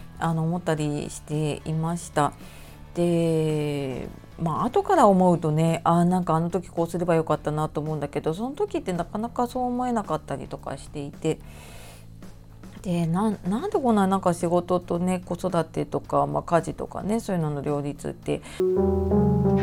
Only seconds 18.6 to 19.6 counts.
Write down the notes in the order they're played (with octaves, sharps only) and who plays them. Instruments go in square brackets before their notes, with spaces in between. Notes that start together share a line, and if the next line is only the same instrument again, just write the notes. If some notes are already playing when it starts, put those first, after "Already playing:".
Already playing: [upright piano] F#3
[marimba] E2 [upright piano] G3
[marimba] C#3 F#3 [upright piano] G#3
[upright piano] G3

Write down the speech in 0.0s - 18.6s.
あの思ったりしていました。でまあ後から思うとねあなんかあの時こうすればよかったなと思うんだけどその時ってなかなかそう思えなかったりとかしていて。でなんでこんななんか仕事とね子育てとか、まあ、家事とかねそういうのの両立って